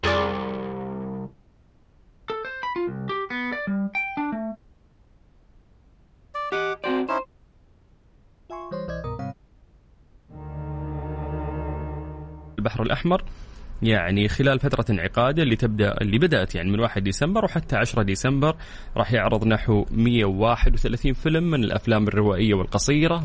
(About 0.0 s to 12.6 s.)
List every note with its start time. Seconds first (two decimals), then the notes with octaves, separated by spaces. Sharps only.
0.04 C2 F2 G#4 D5
2.30 A4
2.45 C5
2.63 B5
2.76 F4
2.87 C2
3.09 G4
3.30 B3
3.52 D5
3.67 G3
3.95 G5
4.17 D4
4.32 A3
6.35 D5
6.52 G4 D#5 F#5 D6
6.84 C4 F#4 C5 D5
7.09 C#4 D#4 E4 C5
8.50 F4 E5 G#5 C6 C#6
8.71 E3 G3 C5 C#5 C6
8.88 B1 E3 C5 D5 D#5 G#6
9.04 C2 G2 B2 A#4 A#5 D#6
9.19 G#2 C3 G3 C4 C#5 F5
10.31 D2 D3 D#3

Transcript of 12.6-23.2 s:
البحر الأحمر يعني خلال فترة انعقاده اللي تبدأ اللي بدأت يعني من 1 ديسمبر وحتى 10 ديسمبر راح يعرض نحو 131 فيلم من الأفلام الروائية والقصيرة